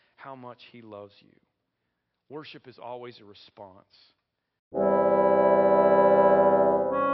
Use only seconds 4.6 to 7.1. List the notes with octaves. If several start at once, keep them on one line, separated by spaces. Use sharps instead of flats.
E2 C3 G3 E4
C#4